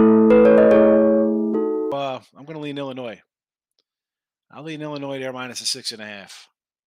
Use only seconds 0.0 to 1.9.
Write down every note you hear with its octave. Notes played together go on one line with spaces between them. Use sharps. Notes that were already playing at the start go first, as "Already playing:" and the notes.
Already playing: A3 E4 A4
B4
C#5
D#5
A3 E4 G#4 C#5
D#4 F#4 A4